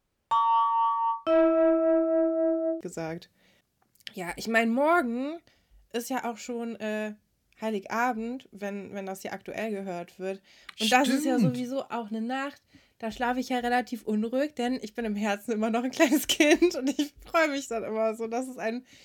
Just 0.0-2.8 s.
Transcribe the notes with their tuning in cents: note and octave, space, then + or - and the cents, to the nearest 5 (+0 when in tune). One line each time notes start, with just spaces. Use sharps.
A#5 -30 C#6 +45
E4 +0 E5 -35